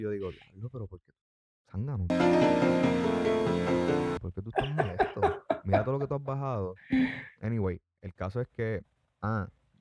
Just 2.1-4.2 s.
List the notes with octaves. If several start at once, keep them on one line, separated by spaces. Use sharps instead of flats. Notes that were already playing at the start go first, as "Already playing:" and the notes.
Already playing: F2 C4 D#4
F3 D4 F4
D#4
F2 A#3 D4
F3 C4
F2 A#3
A3
A3
F2
F3 C4
D3